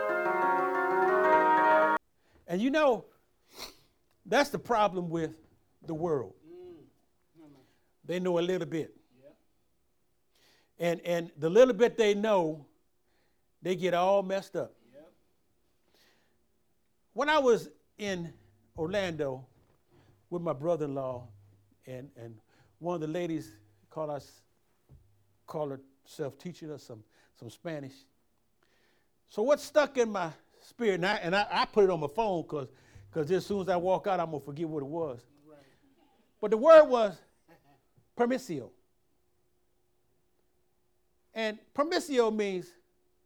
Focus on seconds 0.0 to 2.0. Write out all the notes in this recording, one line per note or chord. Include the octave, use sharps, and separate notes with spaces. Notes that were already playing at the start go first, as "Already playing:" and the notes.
Already playing: G#3 C5
F4
F#3
C#4
F#3
F4
F#3
F4
G#3 F#4
D#4 C5
A#4
D#4
G#3 C#5
D#5
G#3 C#5
A#4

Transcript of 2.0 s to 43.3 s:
And you know, that's the problem with the world. They know a little bit. And, and the little bit they know, they get all messed up. When I was in Orlando with my brother in law, and, and one of the ladies called us, called herself teaching us some, some Spanish. So what stuck in my spirit. And I, and I, I put it on my phone because because as soon as I walk out, I'm going to forget what it was. Right. But the word was permissio. And permissio means